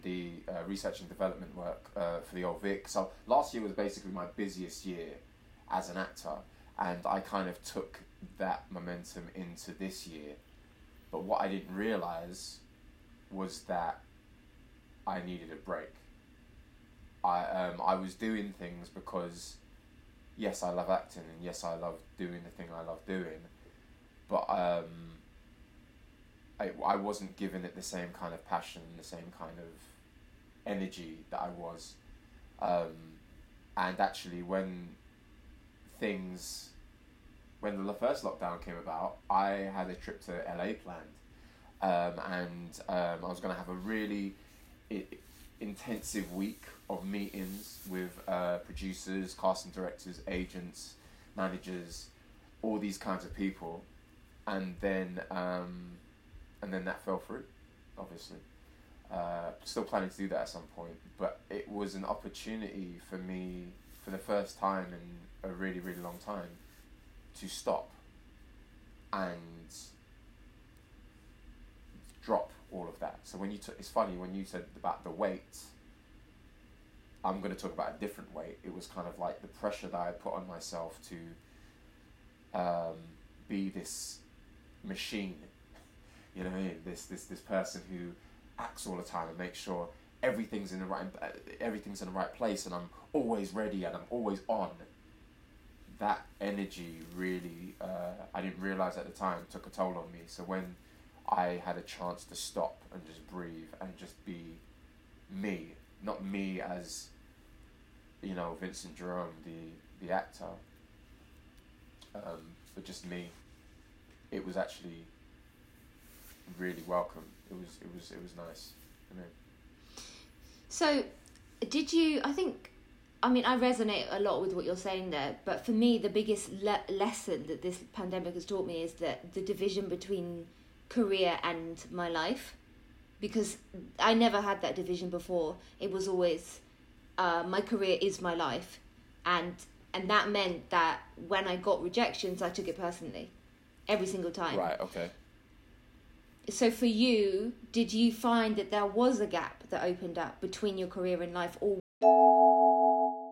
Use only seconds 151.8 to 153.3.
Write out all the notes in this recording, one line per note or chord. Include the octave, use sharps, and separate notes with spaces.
C4 A4 E5 F#5 G#5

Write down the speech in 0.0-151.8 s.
D, uh, research and development work uh, for the old Vic. So last year was basically my busiest year as an actor, and I kind of took that momentum into this year. But what I didn't realize was that I needed a break. I um, I was doing things because yes, I love acting and yes, I love doing the thing I love doing, but um, I, I wasn't giving it the same kind of passion, the same kind of energy that I was. Um, and actually, when things, when the first lockdown came about, I had a trip to LA planned. Um, and um, I was going to have a really i- intensive week of meetings with uh, producers, casting directors, agents, managers, all these kinds of people, and then um, and then that fell through, obviously. Uh, still planning to do that at some point, but it was an opportunity for me for the first time in a really really long time to stop and drop all of that. So when you took, it's funny when you said about the weight. I'm going to talk about a different weight. It was kind of like the pressure that I put on myself to um, be this machine. You know? This this this person who acts all the time and makes sure everything's in the right everything's in the right place and I'm always ready and I'm always on. That energy really, uh, I didn't realize at the time, took a toll on me. So when I had a chance to stop and just breathe and just be me, not me as, you know, Vincent Jerome, the the actor, um, but just me. It was actually really welcome. It was it was it was nice. You know. So, did you? I think. I mean, I resonate a lot with what you're saying there, but for me, the biggest le- lesson that this pandemic has taught me is that the division between career and my life, because I never had that division before. It was always uh, my career is my life, and and that meant that when I got rejections, I took it personally, every single time. Right. Okay. so for you did you find that there was a gap that opened up between your career and life or